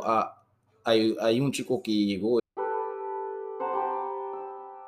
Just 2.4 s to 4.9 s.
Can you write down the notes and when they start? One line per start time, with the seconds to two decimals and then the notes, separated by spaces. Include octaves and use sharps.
2.57 G4 A4 B4
3.60 C5 F#5 A5 A#5
3.73 G4 G5 B5
4.33 E6